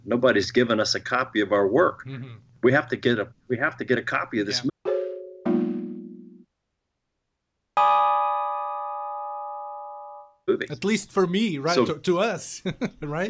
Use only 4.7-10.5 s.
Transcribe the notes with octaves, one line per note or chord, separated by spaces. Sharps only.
F#4 G#4 A4 C5 C#5
F#3 G#3 A#3 B3 D#4 F4
D5 G#5 B5 D6 D#6